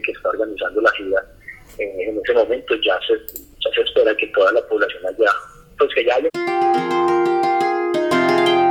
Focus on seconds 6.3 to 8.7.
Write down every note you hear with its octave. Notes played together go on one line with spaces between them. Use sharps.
F4
G4
G#4
F3 C4 A#4
C5
A#4
G4
F4
G#4
D#4
C3 F3 C4 F4
G#4
F5
G5